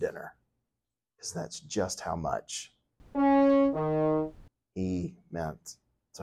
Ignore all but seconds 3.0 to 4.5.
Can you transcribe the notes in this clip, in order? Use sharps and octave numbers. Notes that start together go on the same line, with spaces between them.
C#4
D#3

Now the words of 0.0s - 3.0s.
dinner, because that's just how much